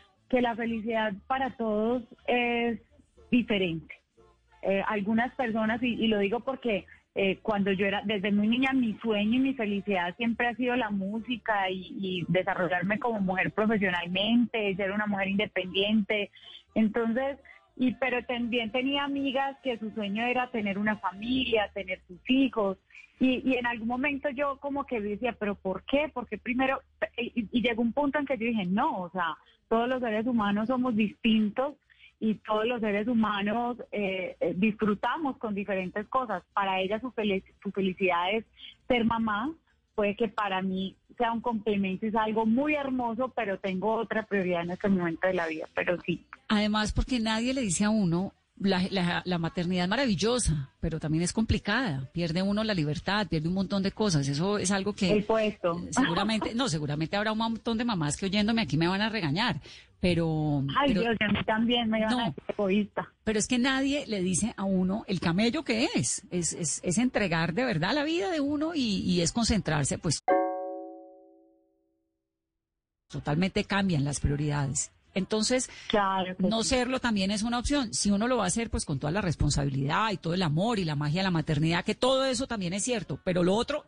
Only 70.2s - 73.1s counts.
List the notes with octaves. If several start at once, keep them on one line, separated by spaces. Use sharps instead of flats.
E4 G4 C#5 F#5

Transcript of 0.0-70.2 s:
que la felicidad para todos es diferente. Eh, algunas personas y, y lo digo porque eh, cuando yo era desde muy niña mi sueño y mi felicidad siempre ha sido la música y, desarrollarme como mujer profesionalmente, ser una mujer independiente. Entonces, y pero también tenía amigas que su sueño era tener una familia, tener sus hijos. Y, y en algún momento yo como que decía, pero ¿por qué? Porque primero, y, y llegó un punto en que yo dije, no, o sea, todos los seres humanos somos distintos y todos los seres humanos eh, eh, disfrutamos con diferentes cosas. Para ella su, fel- su felicidad es ser mamá, puede que para mí sea un complemento es algo muy hermoso, pero tengo otra prioridad en este momento de la vida, pero sí. Además, porque nadie le dice a uno, la, la, la, maternidad es maravillosa, pero también es complicada. Pierde uno la libertad, pierde un montón de cosas. Eso es algo que... El puesto. Seguramente, no, seguramente habrá un montón de mamás que oyéndome aquí me van a regañar, pero... Ay, pero, Dios, a mí también me van No. a decir egoísta. pero es que nadie le dice a uno el camello que es. Es, es, es entregar de verdad la vida de uno y, y es concentrarse, pues